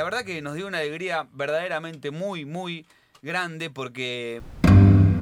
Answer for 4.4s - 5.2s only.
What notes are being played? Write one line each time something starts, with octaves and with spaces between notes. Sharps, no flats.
E2 G2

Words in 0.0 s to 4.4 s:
verdad que nos dio una alegría verdaderamente muy, muy grande porque